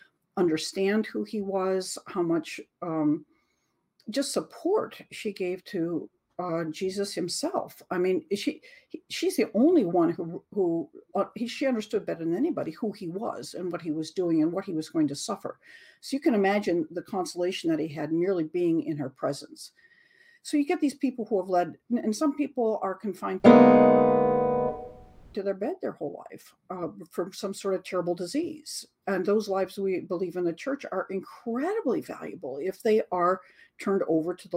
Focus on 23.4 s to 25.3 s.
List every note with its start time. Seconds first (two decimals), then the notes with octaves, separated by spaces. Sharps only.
23.44 D3 G#3 A#3 B3 D#4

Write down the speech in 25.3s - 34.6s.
to their bed their whole life uh, from some sort of terrible disease. And those lives we believe in the church are incredibly valuable if they are turned over to the